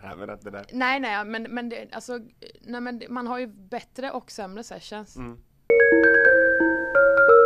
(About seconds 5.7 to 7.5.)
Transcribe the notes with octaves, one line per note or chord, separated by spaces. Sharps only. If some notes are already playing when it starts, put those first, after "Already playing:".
Already playing: A#4 C#5 C#7
G#6
E4
G6
G#6
C5 G6
E4
C#5 F6
F6
A#4 E6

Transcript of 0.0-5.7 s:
här men att det där... Nej nej men, men, det, alltså, nej, men det- man har ju bättre och sämre sessions. Mm.